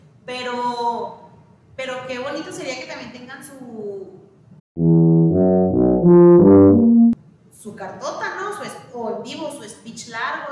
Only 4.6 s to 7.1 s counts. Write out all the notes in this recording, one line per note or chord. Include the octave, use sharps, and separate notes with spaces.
E2
F#2
B1
F3
G2
A#3